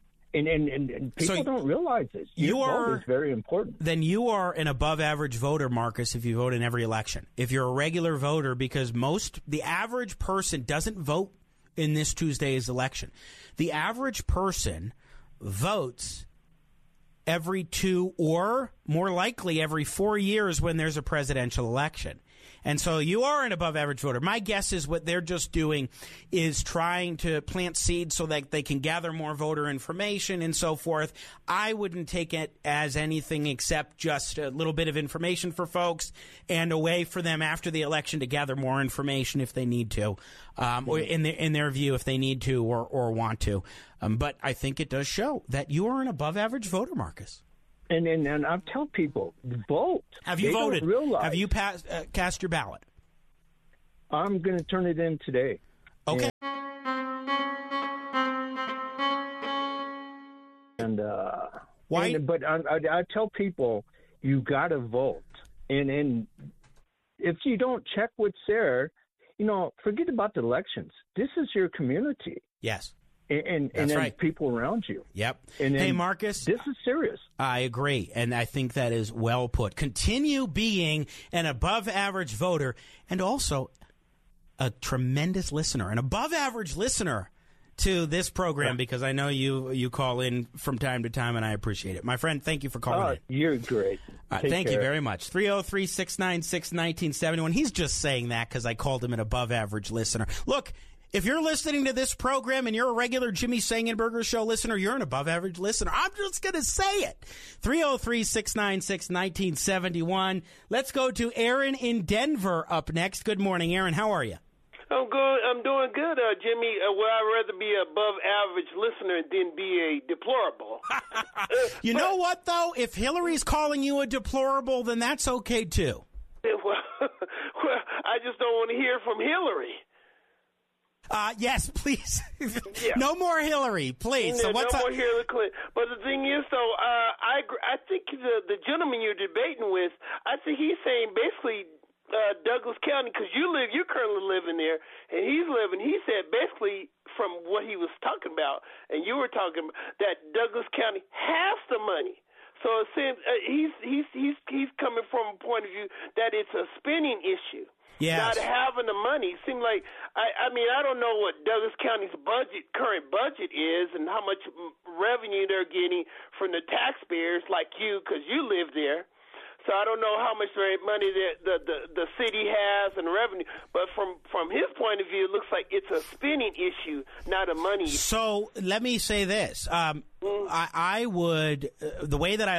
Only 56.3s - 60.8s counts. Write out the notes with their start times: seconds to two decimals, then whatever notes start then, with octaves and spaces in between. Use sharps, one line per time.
56.42 C#4
56.85 C4
57.27 C#4
57.70 C#4
58.13 C4
58.56 C4
58.98 C#4
59.42 C#4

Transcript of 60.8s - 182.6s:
And uh, Why- and- but I, I, I tell people you got to vote, and and if you don't check what's there, you know, forget about the elections. This is your community. Yes. And and, and then right. people around you. Yep. And hey, Marcus. This is serious. I agree. And I think that is well put. Continue being an above average voter and also a tremendous listener, an above average listener to this program because I know you you call in from time to time and I appreciate it. My friend, thank you for calling oh, in. You're great. Thank care. you very much. 303 696 1971. He's just saying that because I called him an above average listener. Look, if you're listening to this program and you're a regular Jimmy Sengenberger show listener, you're an above average listener. I'm just going to say it. 303 696 1971. Let's go to Aaron in Denver up next. Good morning, Aaron. How are you? I'm good. I'm doing good, uh, Jimmy. Uh, well, I'd rather be an above average listener than be a deplorable. you know what, though? If Hillary's calling you a deplorable, then that's okay too. well, well, I just don't want to hear from Hillary. Uh, yes, please. yeah. No more Hillary, please. No, so what's no more Hillary Clinton. But the thing is, though, uh, I I think the the gentleman you're debating with, I think he's saying basically uh, Douglas County because you live, you're currently living there, and he's living. He said basically from what he was talking about, and you were talking about, that Douglas County has the money. So it seems uh, he's he's he's he's coming from a point of view that it's a spending issue. Yes. Not having the money. It seems like I, I mean I don't know what Douglas County's budget current budget is and how much revenue they're getting from the taxpayers like you because you live there. So I don't know how much money the, the the the city has and revenue, but from from his point of view, it looks like it's a spending issue, not a money. issue. So let me say this: um, mm I, I, would uh, the way that I